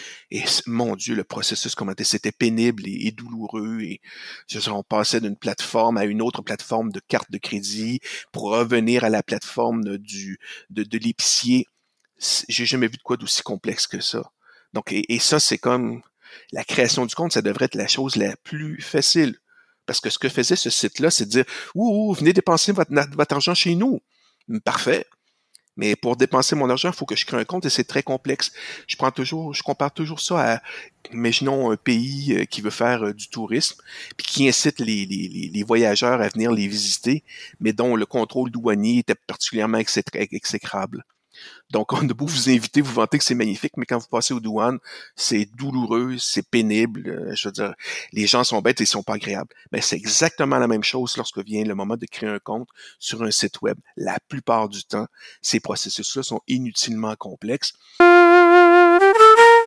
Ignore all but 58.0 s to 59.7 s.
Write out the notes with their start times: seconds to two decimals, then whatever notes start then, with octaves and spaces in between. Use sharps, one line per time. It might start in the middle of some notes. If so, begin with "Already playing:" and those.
Already playing: F4
59.00 G4
59.14 A#4
59.18 A4
59.36 A#4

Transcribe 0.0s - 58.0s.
Et mon Dieu, le processus, comment c'était pénible et, douloureux. Et on passait d'une plateforme à une autre plateforme de carte de crédit pour revenir à la plateforme du de, de l'épicier. J'ai jamais vu de quoi d'aussi complexe que ça. Donc, et, ça, c'est comme la création du compte, ça devrait être la chose la plus facile. Parce que ce que faisait ce site-là, c'est de dire, ouh, venez dépenser votre, argent chez nous. Parfait. Mais pour dépenser mon argent, il faut que je crée un compte et c'est très complexe. Je prends toujours, je compare toujours ça à, imaginons un pays euh, qui veut faire euh, du tourisme, puis qui incite les, les, les, voyageurs à venir les visiter, mais dont le contrôle douanier était particulièrement exécrable. Donc, on a beau vous inviter, vous vanter que c'est magnifique, mais quand vous passez aux douanes, c'est douloureux, c'est pénible. Euh, je veux dire, les gens sont bêtes et ils sont pas agréables. Mais c'est exactement la même chose lorsque vient le moment de créer un compte sur un site web. La plupart du temps, ces processus-là sont inutilement complexes.